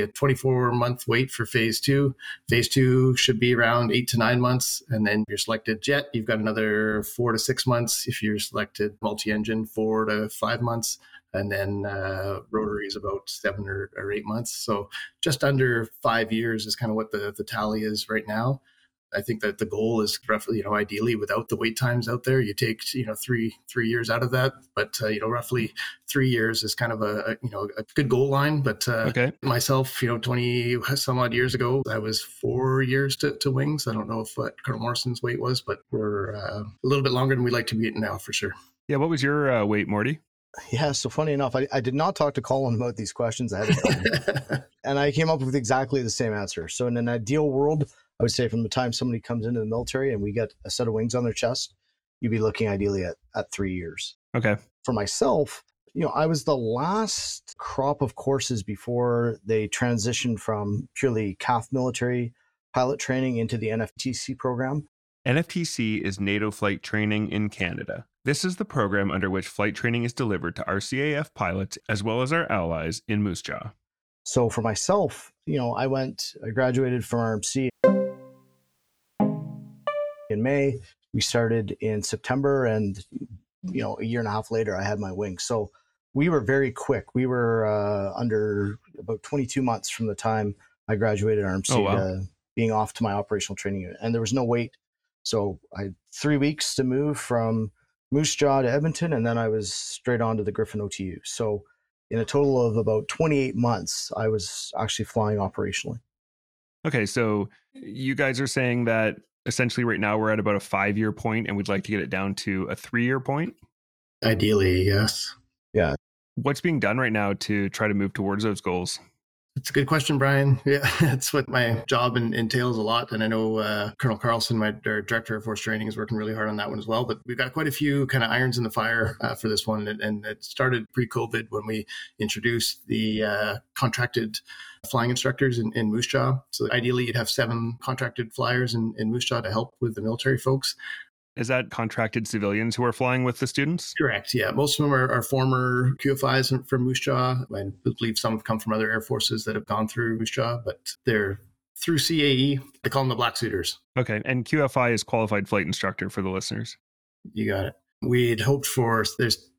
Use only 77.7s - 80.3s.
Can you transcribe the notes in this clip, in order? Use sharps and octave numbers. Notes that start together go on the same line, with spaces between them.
C3 G3 C5
C3 D#3 G#3
D5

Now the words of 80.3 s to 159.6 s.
in May. We started in September, and you know, a year and a half later, I had my wings. So we were very quick. We were uh, under about 22 months from the time I graduated RMC oh, wow. to being off to my operational training unit, and there was no wait. So I had three weeks to move from Moose Jaw to Edmonton, and then I was straight on to the Griffon OTU. So in a total of about 28 months, I was actually flying operationally. Okay, so you guys are saying that essentially right now we're at about a five year point and we'd like to get it down to a three year point? Ideally, yes. Yeah. What's being done right now to try to move towards those goals? It's a good question, Brian. Yeah, that's what my job in, entails a lot. And I know uh, Colonel Carlson, my director of force training, is working really hard on that one as well. But we've got quite a few kind of irons in the fire uh, for this one. And, and it started pre COVID when we introduced the uh, contracted flying instructors in, in Moose Jaw. So ideally, you'd have seven contracted flyers in, in Moose Jaw to help with the military folks. Is that contracted civilians who are flying with the students? Correct. Yeah. Most of them are, are former QFIs from Moose Jaw. I believe some have come from other air forces that have gone through Moose Jaw, but they're through CAE. They call them the Black Suiters. Okay. And QFI is qualified flight instructor for the listeners. You got it. We'd hoped for, there's